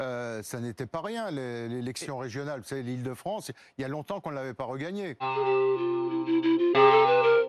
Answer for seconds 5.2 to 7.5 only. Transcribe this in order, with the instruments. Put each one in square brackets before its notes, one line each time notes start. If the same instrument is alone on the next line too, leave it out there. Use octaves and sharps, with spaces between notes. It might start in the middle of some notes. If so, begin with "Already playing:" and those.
Already playing: [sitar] C3
[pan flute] G#4
G4
F4
E4
E4
E4
F4
[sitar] C3 [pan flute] G#4
[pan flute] A4
B4
A#4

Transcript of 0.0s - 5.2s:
euh, ça n'était pas rien, l'élection régionale. Vous savez, l'île de France, il y a longtemps qu'on ne l'avait pas regagnée.